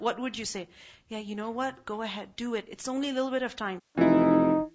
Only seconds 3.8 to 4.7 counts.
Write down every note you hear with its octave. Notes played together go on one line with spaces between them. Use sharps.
F1 E3 D#4 E4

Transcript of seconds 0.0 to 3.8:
What would you say? Yeah, you know what? Go ahead, do it. It's only a little bit of time.